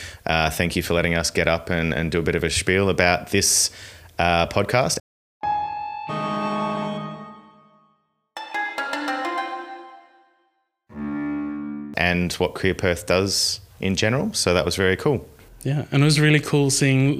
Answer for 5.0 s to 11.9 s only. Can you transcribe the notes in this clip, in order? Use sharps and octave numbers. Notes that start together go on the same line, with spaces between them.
G#5 A5
D#3 G#3 A3 D#5 C#6
A5
G#4
C#4
D4
C4
F4
G5
D2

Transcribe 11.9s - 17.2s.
and what Queer Perth does in general. So that was very cool. Yeah, and it was really cool seeing